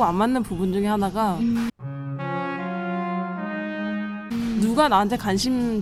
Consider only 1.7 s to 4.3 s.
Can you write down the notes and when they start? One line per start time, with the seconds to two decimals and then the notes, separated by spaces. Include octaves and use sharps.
1.80 C#3
2.19 F3 C#4
2.58 F#3 F4
3.37 G#3 D#4
3.77 G#3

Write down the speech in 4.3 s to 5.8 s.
누가 나한테 관심